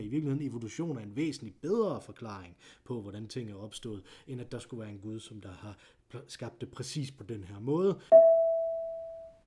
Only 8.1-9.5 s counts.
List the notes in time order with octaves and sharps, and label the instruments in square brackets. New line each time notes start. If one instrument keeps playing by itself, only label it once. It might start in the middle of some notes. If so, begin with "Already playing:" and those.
[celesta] E5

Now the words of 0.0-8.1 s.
I virkeligheden evolution er en væsentlig bedre forklaring på, hvordan ting er opstået, end at der skulle være en Gud, som der har skabt det præcis på den her måde.